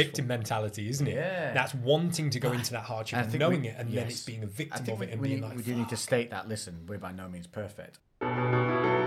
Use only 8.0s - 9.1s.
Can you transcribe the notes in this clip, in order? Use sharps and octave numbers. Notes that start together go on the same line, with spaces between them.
B2 A4
B2
B2
E4
F#3 A4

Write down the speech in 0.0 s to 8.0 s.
victim mentality, isn't it? Yeah. That's wanting to go into that hardship And I and think knowing we- it, and then it's being a victim think of we, it and we, being like, we do need to state that. Listen, we're by no means perfect.